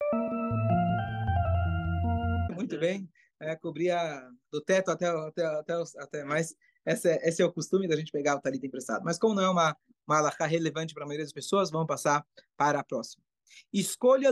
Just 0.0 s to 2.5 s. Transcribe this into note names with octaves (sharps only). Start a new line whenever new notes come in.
D5
A#3 E5
A#3
A2
F3 F5
A2
G5
A2
F2 G5
F5
F2 E5
F5
E3
F2
A#3
F2